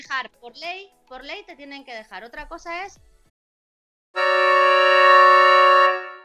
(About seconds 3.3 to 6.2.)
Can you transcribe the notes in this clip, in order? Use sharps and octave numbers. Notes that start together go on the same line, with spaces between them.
F#4 C#5 D5 A#5 E6 F6